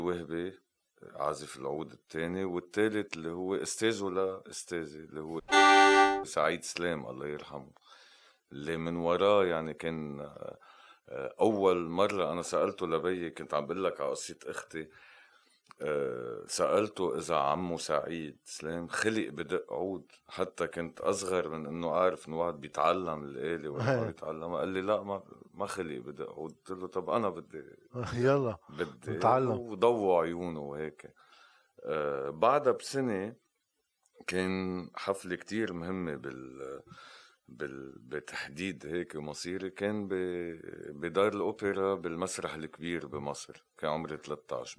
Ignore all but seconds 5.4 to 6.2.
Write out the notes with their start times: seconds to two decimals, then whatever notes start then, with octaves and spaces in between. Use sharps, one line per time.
5.52 D4 G4